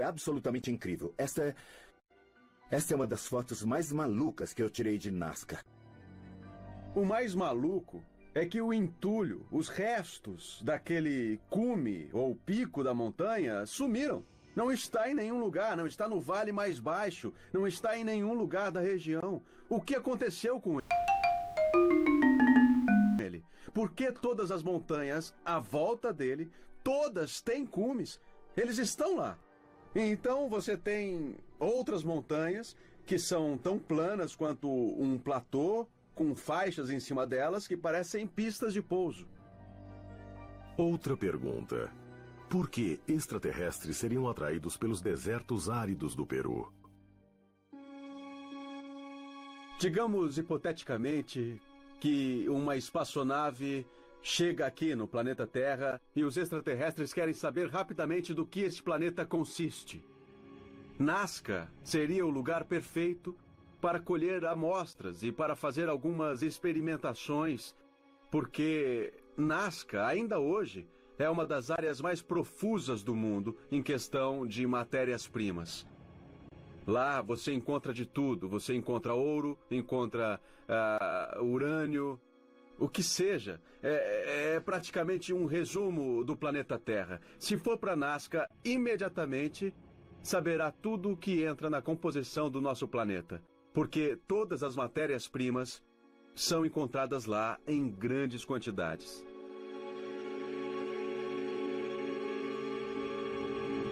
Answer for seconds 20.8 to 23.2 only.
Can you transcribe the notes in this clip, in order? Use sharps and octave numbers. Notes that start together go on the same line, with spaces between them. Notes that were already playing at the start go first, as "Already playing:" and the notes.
F5
G5
F5
D#5
F4
D#4
D4
C4
B3
C4
B3
G#3